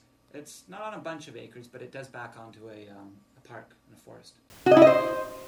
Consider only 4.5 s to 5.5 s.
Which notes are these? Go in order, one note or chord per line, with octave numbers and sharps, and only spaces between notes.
F#4
D#5
E4
D#5
C5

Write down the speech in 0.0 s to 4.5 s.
It's not on a bunch of acres, but it does back onto a um, a park and a forest.